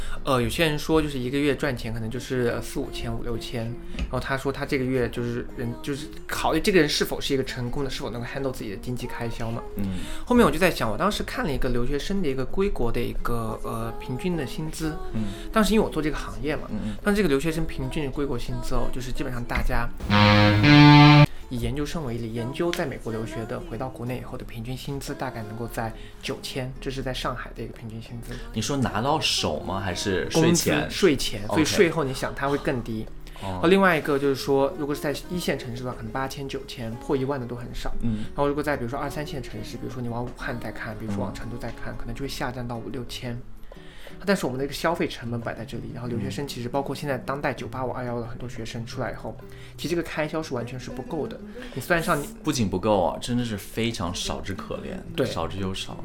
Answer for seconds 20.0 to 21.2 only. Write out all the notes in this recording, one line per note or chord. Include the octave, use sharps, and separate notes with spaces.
G#2
D3